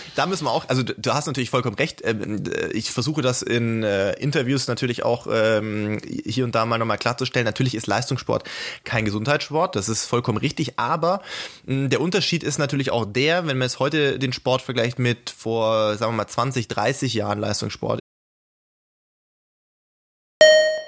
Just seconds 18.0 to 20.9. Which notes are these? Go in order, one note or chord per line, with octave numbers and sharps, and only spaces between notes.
D#5